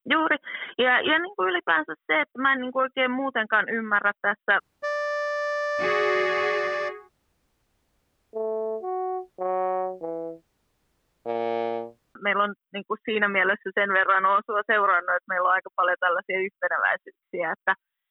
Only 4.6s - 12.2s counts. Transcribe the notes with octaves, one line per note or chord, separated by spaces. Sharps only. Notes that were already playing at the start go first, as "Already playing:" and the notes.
D5
F#4 G#4
A3
F#4
F#3
E3
A#2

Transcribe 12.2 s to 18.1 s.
meillä on niin kuin siinä mielessä sen verran on sua seurannut, että meillä on aika paljon tällaisia yhtenäväisyyksiä, että,